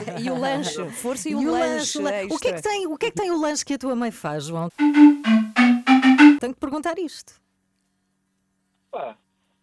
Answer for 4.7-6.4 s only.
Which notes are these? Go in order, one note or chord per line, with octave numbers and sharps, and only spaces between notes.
D4
D4
A3
B3
C4
C4
D4